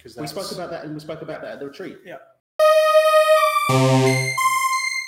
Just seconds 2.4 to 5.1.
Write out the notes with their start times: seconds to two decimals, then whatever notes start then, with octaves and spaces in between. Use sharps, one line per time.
2.59 D#5
3.05 D#5
3.37 D6
3.69 C3
4.06 C7
4.37 C6
4.72 C7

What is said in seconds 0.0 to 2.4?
Because we spoke about that and we spoke about that at the retreat Yeah,